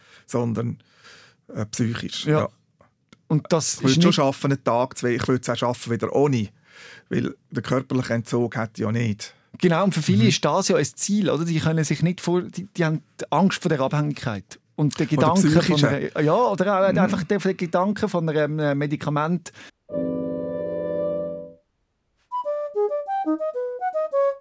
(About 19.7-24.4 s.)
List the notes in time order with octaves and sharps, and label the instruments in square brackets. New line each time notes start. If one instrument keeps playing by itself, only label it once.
[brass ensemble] G#1 F2 B4 D5
[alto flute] B5
D5
G#4
D5
G5
D#4
D#5
B4
F#5
D#5
C#5